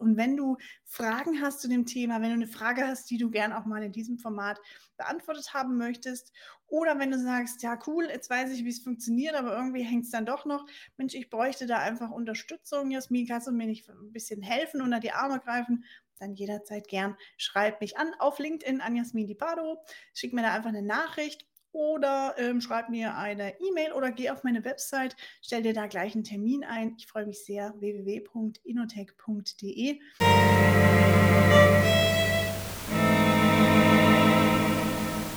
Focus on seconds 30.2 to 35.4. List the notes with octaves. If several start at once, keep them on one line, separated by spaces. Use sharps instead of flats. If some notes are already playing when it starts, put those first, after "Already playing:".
Already playing: G2 D3 F3 G#3 A#4
D5
E5
G#2 E3 A3 C4 D#4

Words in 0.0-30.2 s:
Und wenn du Fragen hast zu dem Thema, wenn du eine Frage hast, die du gern auch mal in diesem Format beantwortet haben möchtest, oder wenn du sagst, ja cool, jetzt weiß ich, wie es funktioniert, aber irgendwie hängt es dann doch noch, Mensch, ich bräuchte da einfach Unterstützung. Jasmin, kannst du mir nicht ein bisschen helfen, unter die Arme greifen? Dann jederzeit gern schreib mich an auf LinkedIn an Jasmin Dipado. Schick mir da einfach eine Nachricht oder ähm, schreib mir eine E-Mail oder geh auf meine Website, stell dir da gleich einen Termin ein. Ich freue mich sehr, www.inotech.de und